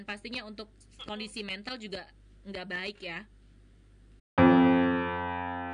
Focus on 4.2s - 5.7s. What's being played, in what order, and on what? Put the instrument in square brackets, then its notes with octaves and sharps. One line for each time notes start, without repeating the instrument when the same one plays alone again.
[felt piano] F2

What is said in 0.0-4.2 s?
pastinya untuk kondisi mental juga nggak baik ya